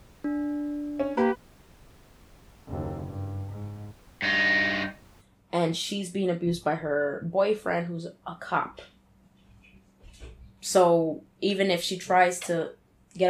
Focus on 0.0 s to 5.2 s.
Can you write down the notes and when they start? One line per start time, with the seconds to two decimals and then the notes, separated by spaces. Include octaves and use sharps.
0.24 D4
0.99 C#4
1.17 A#3 G4 B4
2.67 F#1 D#2
3.06 G2
3.51 G#2
4.22 G2 D#4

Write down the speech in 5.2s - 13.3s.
and she's being abused by her boyfriend, who's a cop. So even if she tries to get